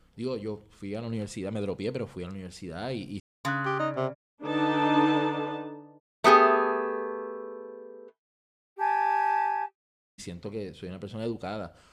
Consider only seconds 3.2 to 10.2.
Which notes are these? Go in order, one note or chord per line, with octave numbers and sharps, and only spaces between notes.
C#3 C6 D#6 F#6
G4
D#4 D5
C3
D3 D4 D#4 B4 A5
A3 B3 G4 G#4
G4 G#5 A5 G#6